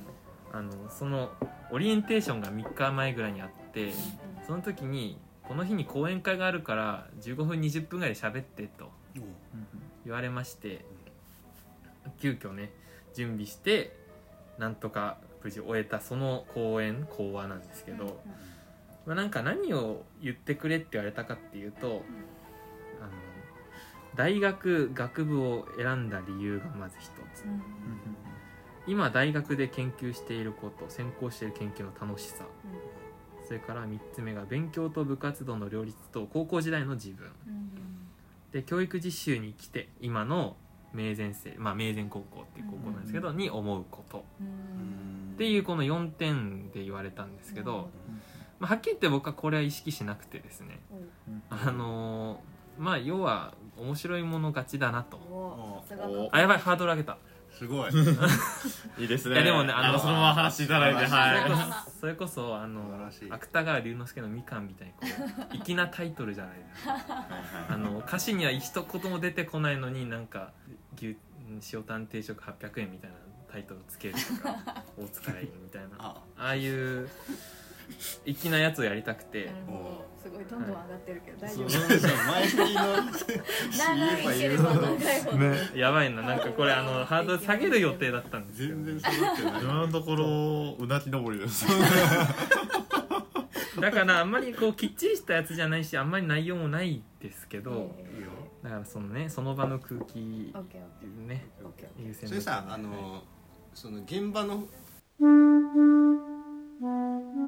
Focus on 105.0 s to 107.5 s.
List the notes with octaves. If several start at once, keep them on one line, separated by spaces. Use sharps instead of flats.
D4
D4
B3
C#4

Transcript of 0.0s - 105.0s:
あのその オリエンテーションが3日前ぐらいにあって その時にこの日に講演会があるから15分20分ぐらいで喋ってと 言われまして急遽ね準備してなんとか無事終えたその講演講話なんですけど、まあ、なんか何を言ってくれって言われたかっていうとあの大学学部を選んだ理由がまず一つ。うん。うん今大学で研究していること専攻している研究の楽しさ。それから3つ目が勉強と部活動の両立と高校時代の自分。うん。で教育実習に来て今の明前生まあ明前高校っていう高校なんですけど、に思うこと。うん。うんっていうこの4点で言われたんですけど、まあ、はっきり言って僕はこれは意識しなくてですね。あのーまあ要は面白いもの勝ちだなと。あやばいハードル上げた。すごい。いいですね。いやでもねあのそのまま話していただいてそれこはそそれこそあの芥川龍之介の「みかん」みたいにこう粋なタイトルじゃない。ですかあの歌詞には一言も出てこないのになんか牛 塩タン定食800円みたいな タイトルつけるとか 大塚愛みたいな。あああいう粋なやつをやりたくて。なるほど。すごいどんどん上がってるけど大丈夫。そう。そう前の長いければ長いほどね。やばいな。なんかこれあのハードル下げる予定だったんです全然揃ってない。今のところうなぎ登りです。だからあんまりこうきっちりしたやつじゃないしあんまり内容もないですけど、だからそのねその場の空気ね優先それさあのその現場の